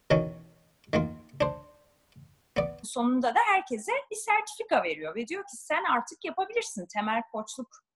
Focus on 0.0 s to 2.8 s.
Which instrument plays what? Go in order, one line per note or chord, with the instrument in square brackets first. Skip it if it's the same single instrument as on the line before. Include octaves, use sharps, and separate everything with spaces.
[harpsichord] B2 D#3 E3 C#4
D#3 A#3 F4
D4 C5
B3 D5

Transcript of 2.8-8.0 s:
sonunda da herkese bir sertifika veriyor ve diyor ki sen artık yapabilirsin. Temel koçluk